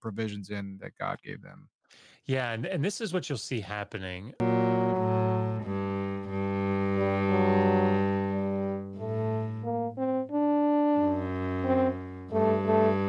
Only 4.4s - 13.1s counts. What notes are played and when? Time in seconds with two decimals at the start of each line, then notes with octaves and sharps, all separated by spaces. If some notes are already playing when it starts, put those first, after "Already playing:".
Already playing: A#2 F#3
4.97 A2
5.64 G2
6.30 G2
6.98 G3
7.30 F#3
8.31 G3
8.97 A2 A3
9.64 A#3
9.98 C4
10.32 D4
10.98 F#2
11.65 C4
12.32 G2 A3
12.66 A3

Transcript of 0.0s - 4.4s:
provisions in that God gave them. Yeah. And, and this is what you'll see happening.